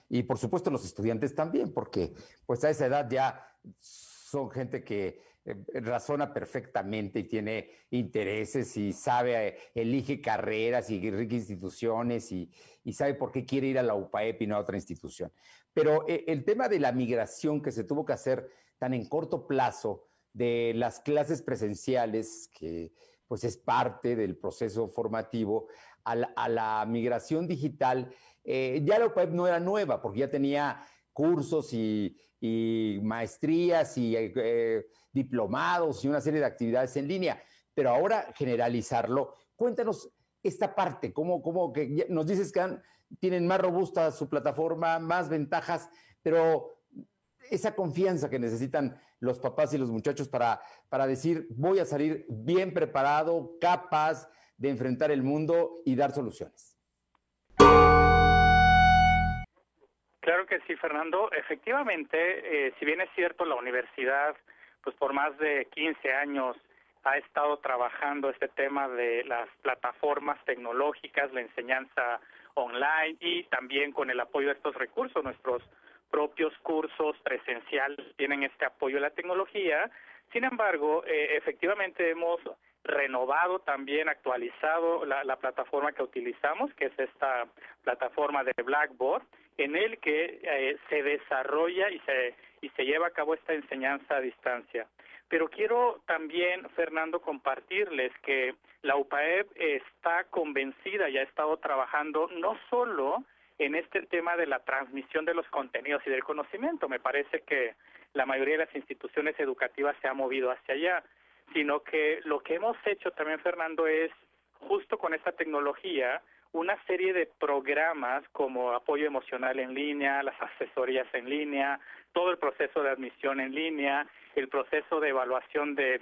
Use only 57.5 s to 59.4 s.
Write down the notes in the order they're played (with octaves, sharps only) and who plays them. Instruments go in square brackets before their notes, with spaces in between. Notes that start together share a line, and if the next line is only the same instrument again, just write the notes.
[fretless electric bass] E1 D4 [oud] G#4 A#4 B4 [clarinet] F#5 [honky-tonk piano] C6 D6